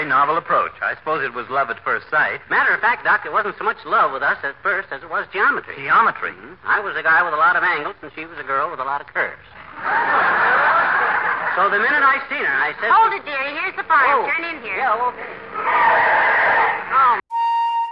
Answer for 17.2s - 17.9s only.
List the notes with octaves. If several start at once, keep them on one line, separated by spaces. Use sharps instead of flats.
A#5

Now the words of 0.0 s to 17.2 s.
novel approach. I suppose it was love at first sight. Matter of fact, Doc, it wasn't so much love with us at first as it was geometry. Geometry. Mhm. I was a guy with a lot of angles, and she was a girl with a lot of curves. so the minute I seen her, I said, Hold it, dearie. Here's the fire. Oh. Turn in here. Yeah, okay. Oh,